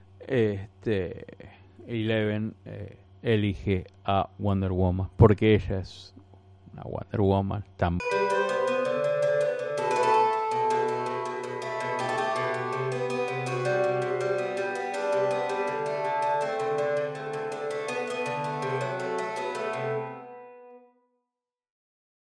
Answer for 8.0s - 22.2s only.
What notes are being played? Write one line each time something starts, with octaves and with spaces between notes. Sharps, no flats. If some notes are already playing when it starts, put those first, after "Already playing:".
Already playing: B4
G3
G3 C5
B3
B3
D3
D3
D3
B3
D3
B2 A4
B4
A3
A4
A3
A3
B2
B2
A3
B2
B2
B2
A3
B2
A3 G4
A4
A3 G4
B2
A3
C3
B3
B3
C3
C3 F#4
G3
C3
C3
G3
B3
G3
B3
G3 D4
C3
B3
G3
D3
A3
D3
D3
A3 C4
D3
D3
D3
A3
D3
D3
A3
A3 B3
A3 B3
D3
A3
C3
F#3
A3
A3
F#3 B3
A3
C3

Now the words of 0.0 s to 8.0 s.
este, Eleven, eh, elige a Wonder Woman, porque ella es una Wonder Woman tan